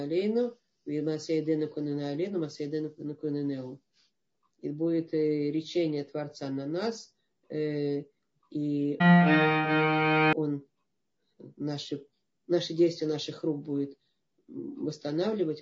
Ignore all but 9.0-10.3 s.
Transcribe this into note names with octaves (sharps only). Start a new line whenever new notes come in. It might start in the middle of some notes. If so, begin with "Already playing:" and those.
Already playing: F3
D#3
D#3